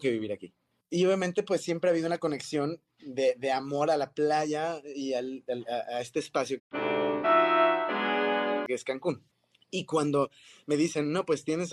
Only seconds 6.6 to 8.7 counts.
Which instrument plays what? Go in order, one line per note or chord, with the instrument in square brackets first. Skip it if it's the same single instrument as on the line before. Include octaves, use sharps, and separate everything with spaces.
[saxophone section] D2 G#2 C3 D4
F3 D#4 F#4 E5
F#3 G#3 B3 D4 G#4 D5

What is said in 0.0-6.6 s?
que vivir aquí. Y obviamente, pues siempre ha habido una conexión de, de amor a la playa y al- al- a, este espacio